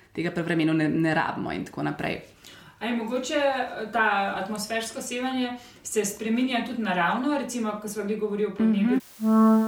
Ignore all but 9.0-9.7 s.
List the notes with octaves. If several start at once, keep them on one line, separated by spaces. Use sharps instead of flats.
A3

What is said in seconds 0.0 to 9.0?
tega pa vremenu ne, ne rabimo in tako naprej. Ali mogoče eh, ta atmosfersko sevanje se spremenja tudi naravno, recimo, ko smo bili govorili o podnebju, mm -hmm.